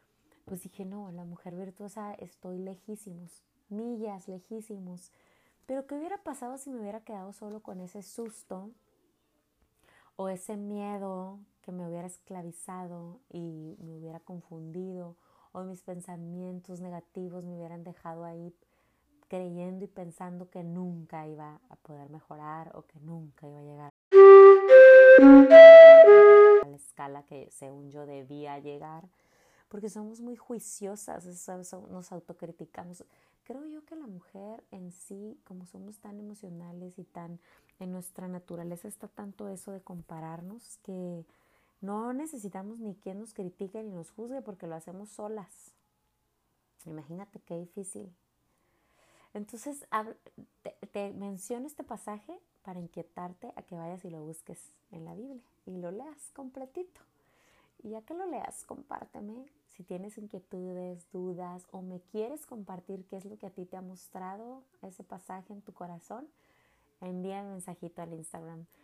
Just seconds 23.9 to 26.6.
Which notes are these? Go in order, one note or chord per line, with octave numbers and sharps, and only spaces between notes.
G4
C5
C#4
E5
G#4